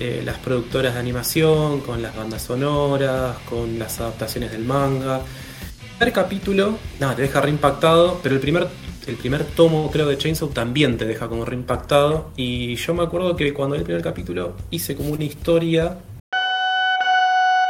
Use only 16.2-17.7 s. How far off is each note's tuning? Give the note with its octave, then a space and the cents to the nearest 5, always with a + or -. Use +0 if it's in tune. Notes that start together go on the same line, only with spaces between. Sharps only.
F#5 +20
F#5 +5